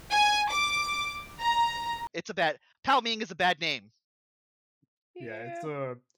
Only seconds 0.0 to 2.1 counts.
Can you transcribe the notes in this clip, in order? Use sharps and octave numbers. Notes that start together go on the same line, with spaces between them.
G#5
D6
A#5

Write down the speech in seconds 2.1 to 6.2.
It's a bad. Pao Ming is a bad name. Yeah, it's a